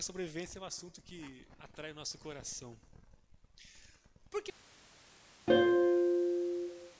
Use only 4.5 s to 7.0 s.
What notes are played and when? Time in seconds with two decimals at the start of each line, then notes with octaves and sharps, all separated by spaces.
5.48 F4 C5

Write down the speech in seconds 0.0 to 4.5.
sobrevivência é um assunto que atrai o nosso coração. Porque